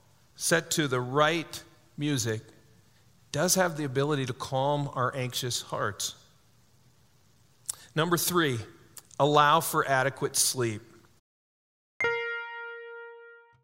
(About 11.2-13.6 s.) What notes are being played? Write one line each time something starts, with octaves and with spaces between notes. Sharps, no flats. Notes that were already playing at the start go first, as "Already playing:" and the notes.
A#4 C7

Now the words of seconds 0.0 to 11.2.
set to the right music does have the ability to calm our anxious hearts. Number three, allow for adequate sleep.